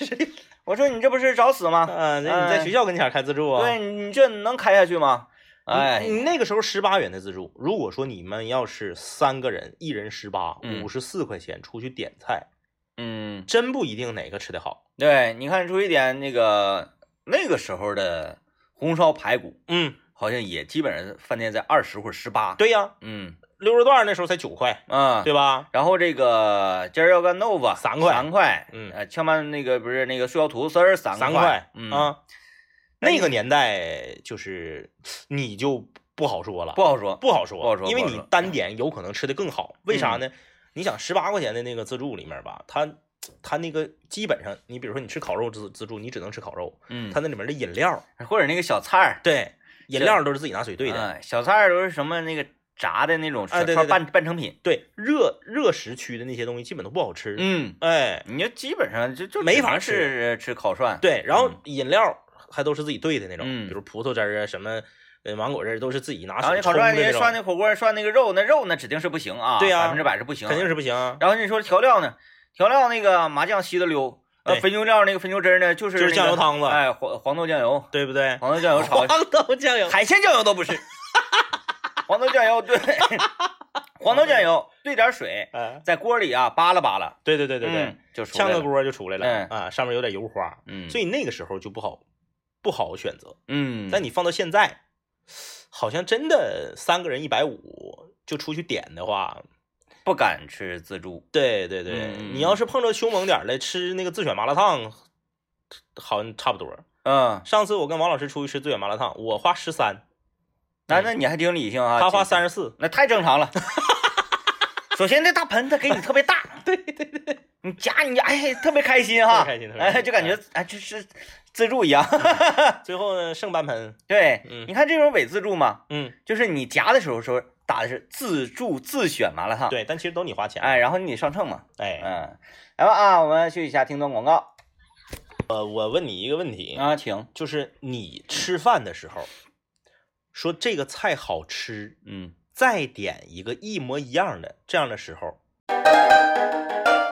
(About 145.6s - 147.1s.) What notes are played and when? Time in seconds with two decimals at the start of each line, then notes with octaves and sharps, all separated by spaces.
145.69 G3 B3
145.85 D#3 D#5 G5
145.93 F5 G#5
146.02 G3 B3
146.10 D#5 G5
146.19 D#3
146.35 G#3 B3
146.52 D#3
146.69 G#3 B3
146.86 D#3 D5 F5